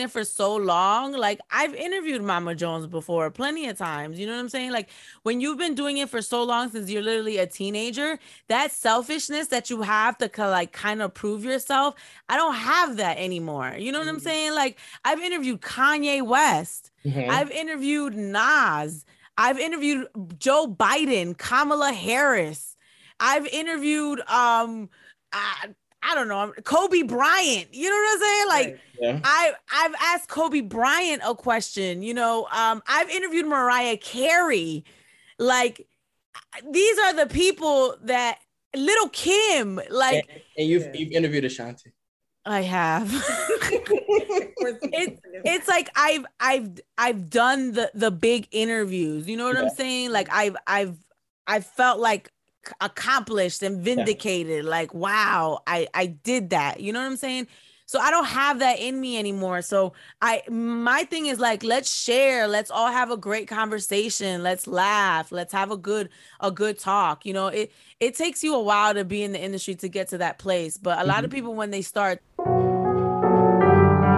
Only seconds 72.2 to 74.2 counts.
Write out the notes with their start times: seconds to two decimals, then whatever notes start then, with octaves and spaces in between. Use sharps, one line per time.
72.39 F4
72.45 B2 F#3 F#4
72.84 B2 F#3 G#4
73.22 A#2 F#3 A4
73.61 F#2 D3 G3 G4
74.02 D3 G3